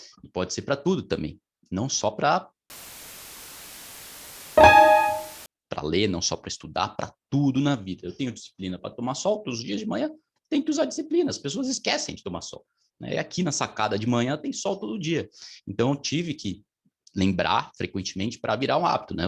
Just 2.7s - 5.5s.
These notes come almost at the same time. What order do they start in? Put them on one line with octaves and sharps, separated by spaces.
D#5 A5 G#5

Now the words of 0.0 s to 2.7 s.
E pode ser para tudo também, não só para